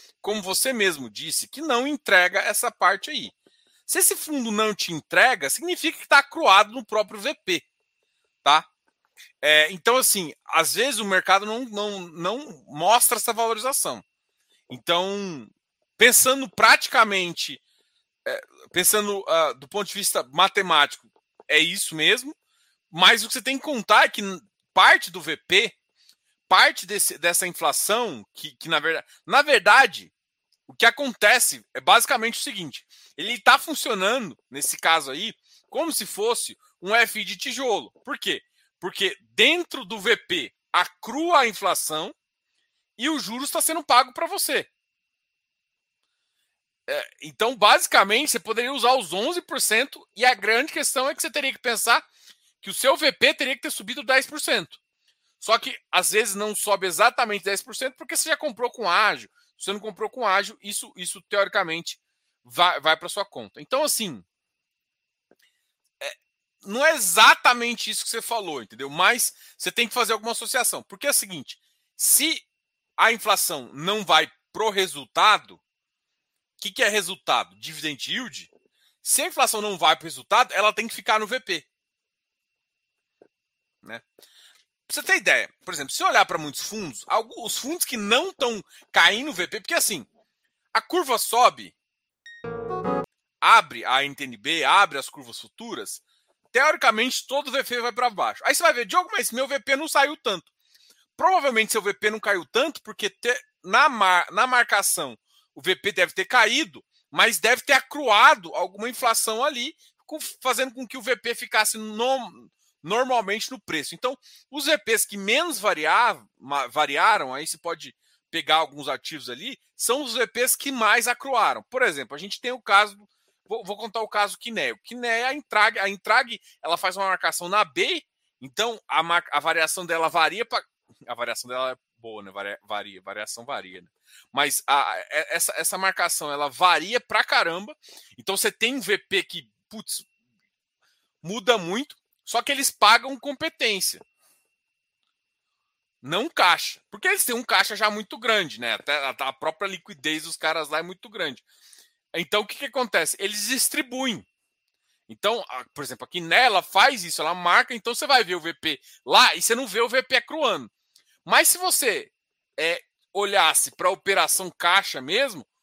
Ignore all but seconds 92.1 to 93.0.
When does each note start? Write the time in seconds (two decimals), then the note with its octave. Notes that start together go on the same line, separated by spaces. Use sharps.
92.26 A#6
92.44 A1 A#3
92.69 F#4
92.84 F#3 B3 C#4 G#4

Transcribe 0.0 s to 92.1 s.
como você mesmo disse, que não entrega essa parte aí. Se esse fundo não te entrega, significa que está acruado no próprio VP? É, então, assim, às vezes o mercado não, não, não mostra essa valorização. Então, pensando praticamente, é, pensando uh, do ponto de vista matemático, é isso mesmo, mas o que você tem que contar é que parte do VP, parte desse, dessa inflação, que, que na, verdade, na verdade, o que acontece é basicamente o seguinte: ele está funcionando, nesse caso aí, como se fosse um FI de tijolo. Por quê? Porque dentro do VP acrua a inflação e o juros está sendo pago para você. É, então, basicamente, você poderia usar os 11% e a grande questão é que você teria que pensar que o seu VP teria que ter subido 10%. Só que às vezes não sobe exatamente 10% porque você já comprou com ágio. Se você não comprou com ágio, isso, isso teoricamente vai, vai para sua conta. Então, assim, não é exatamente isso que você falou, entendeu? Mas você tem que fazer alguma associação. Porque é o seguinte: se a inflação não vai pro resultado, o que, que é resultado? Dividend yield. Se a inflação não vai para o resultado, ela tem que ficar no VP. Né? Pra você ter ideia, por exemplo, se olhar para muitos fundos, os fundos que não estão caindo no VP, porque assim, a curva sobe,